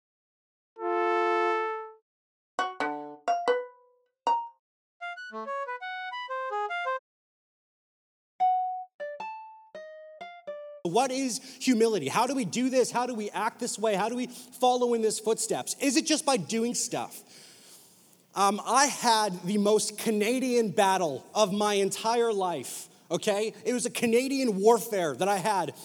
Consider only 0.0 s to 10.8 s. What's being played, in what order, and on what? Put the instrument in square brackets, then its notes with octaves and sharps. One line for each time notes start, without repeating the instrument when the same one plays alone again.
[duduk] F4 [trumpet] A4
[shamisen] F#4
D3
F5
B4
A#5
[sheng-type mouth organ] F5
F#6
A3
C#5
B4
F#5
B5
C5
G#4
F5
C5
[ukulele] F#5
D5
A5
D#5
F5
D5